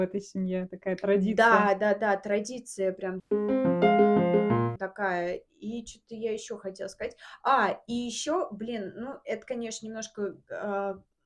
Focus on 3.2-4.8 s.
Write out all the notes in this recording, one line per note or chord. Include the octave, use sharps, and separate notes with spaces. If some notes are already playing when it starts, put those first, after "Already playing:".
G#3
C4
F3
G#3 F5
G#3
F3
G#3
A#2